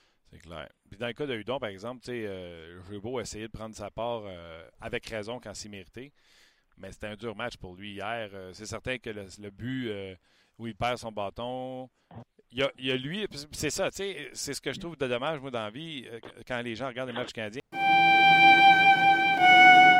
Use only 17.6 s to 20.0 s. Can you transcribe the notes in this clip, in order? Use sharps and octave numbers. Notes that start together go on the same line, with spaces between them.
G5
F#5